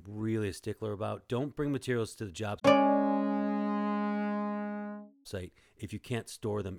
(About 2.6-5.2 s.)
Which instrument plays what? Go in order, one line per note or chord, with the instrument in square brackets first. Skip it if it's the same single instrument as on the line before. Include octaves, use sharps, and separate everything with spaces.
[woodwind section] G#3 [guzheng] C#4 D5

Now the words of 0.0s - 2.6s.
really a stickler about. Don't bring materials to the job